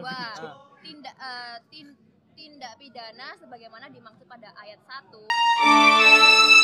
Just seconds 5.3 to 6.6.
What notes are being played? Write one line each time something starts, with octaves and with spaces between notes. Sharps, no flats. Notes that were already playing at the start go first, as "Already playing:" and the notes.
Already playing: A#5
A3 D4 A4 D6
E6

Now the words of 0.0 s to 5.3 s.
betul. Tindak eh, tin- tindak pidana sebagaimana dimaksud pada ayat 1